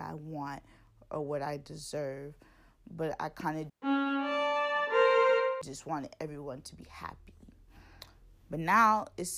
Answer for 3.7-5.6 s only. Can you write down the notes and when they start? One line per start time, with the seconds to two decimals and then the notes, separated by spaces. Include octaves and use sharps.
3.83 C#4
4.22 D5 A5
4.90 A#4 C5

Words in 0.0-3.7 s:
I want or what I deserve. But I kind of